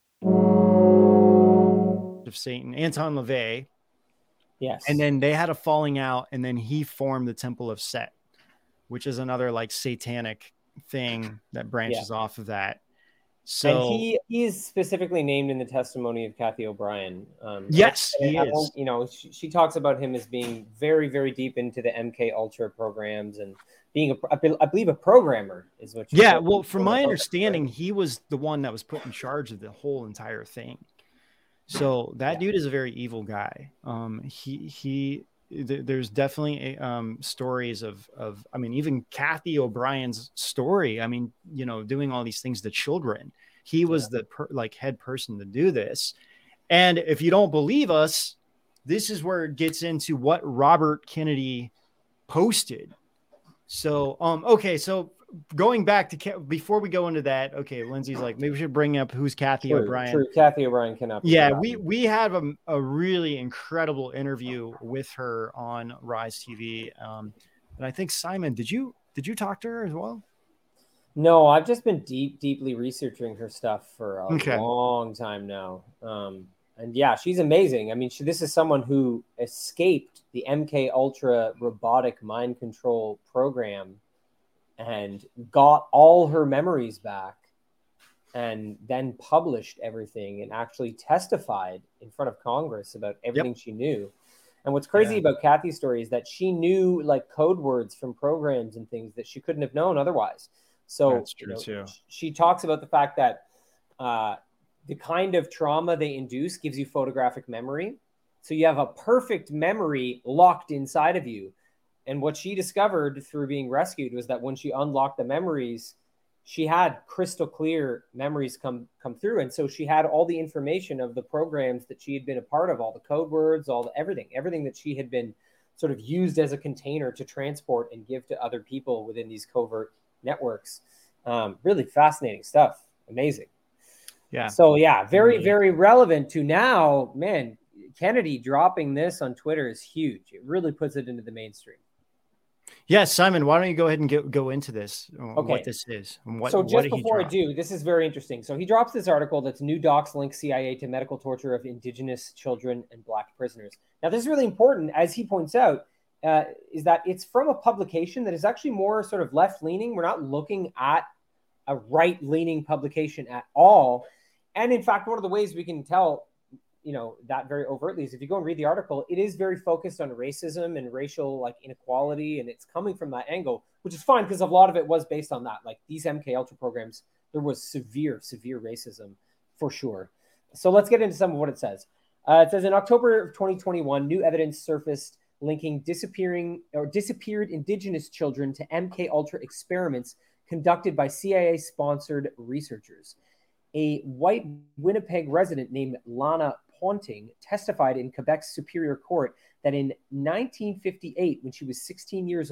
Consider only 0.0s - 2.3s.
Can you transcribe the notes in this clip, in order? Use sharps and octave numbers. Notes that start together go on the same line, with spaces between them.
G#2 F#3